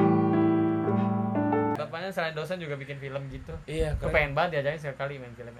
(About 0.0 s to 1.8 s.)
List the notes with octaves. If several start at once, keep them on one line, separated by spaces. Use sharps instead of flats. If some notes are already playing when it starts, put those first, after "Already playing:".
Already playing: A2 E3 G3 G4
E4
A2 G3
D4
A4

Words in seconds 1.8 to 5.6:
Bapaknya selain dosen juga bikin film gitu. Iya, Gue keren. pengen banget diajakin sekali main film.